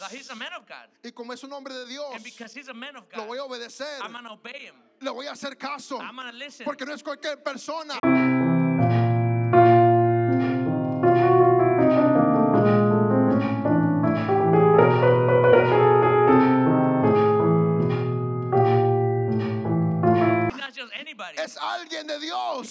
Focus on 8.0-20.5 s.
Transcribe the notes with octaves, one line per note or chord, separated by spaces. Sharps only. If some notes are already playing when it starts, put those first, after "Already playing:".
C3 E4
E3
A#2
A#2 F4
C3
D#3
B2 F4
F#4
F4
E4
C3 D#4
D4
D#3 A#3
A3
A#2 G#3
A3
C4
A2 C#4
E3 D4
A2 E4
G4
E3
G#4
A4
B2 A#4
B4
B4
B4
B2 A#4
G#4
A4
G#4
C3 A4
D#3
A2 G#4
E3
B2
A#2 G4
A2
E3
A2 F4
E4